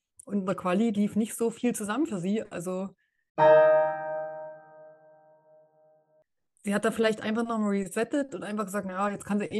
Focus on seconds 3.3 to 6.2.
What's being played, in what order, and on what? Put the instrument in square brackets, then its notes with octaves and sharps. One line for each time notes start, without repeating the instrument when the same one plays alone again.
[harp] D#5 G5 A#5 E6 G#6 A#6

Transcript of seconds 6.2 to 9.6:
sie hat da vielleicht einfach nochmal resettet und einfach gesagt, naja, jetzt kann sie eh